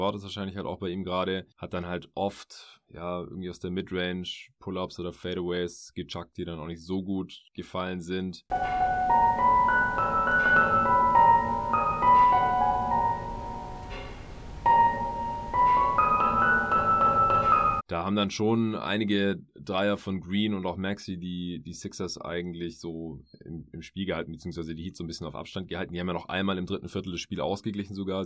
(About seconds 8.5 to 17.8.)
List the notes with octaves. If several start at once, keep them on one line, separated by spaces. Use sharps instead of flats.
F#5
F#5
A#5
B5
F#6
E6
F#6
F#6
E6
B5
A#5
D#6
B5
F#5
G#5
A#5
A#5
B5
C#6
D#6
E6
F#6
E6
E6
E6
D#6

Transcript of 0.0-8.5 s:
Wortes wahrscheinlich halt auch bei ihm gerade, hat dann halt oft, ja, irgendwie aus der Midrange Pull-Ups oder Fadeaways gechuckt, die dann auch nicht so gut gefallen sind.